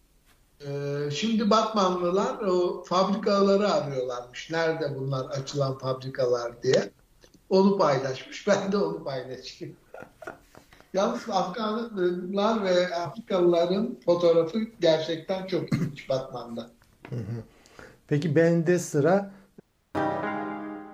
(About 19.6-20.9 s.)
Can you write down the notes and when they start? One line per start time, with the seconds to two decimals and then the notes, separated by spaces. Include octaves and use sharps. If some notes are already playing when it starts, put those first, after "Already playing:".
19.95 C#3 E3 G3 D#4 G4
20.23 G#3 F5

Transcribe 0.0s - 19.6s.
E, şimdi Batmanlılar o fabrikaları arıyorlarmış. Nerede bunlar açılan fabrikalar diye. Onu paylaşmış. Ben de onu paylaşayım. Yalnız Afganlar ve Afrikalıların fotoğrafı gerçekten çok ilginç Batman'da. Peki bende sıra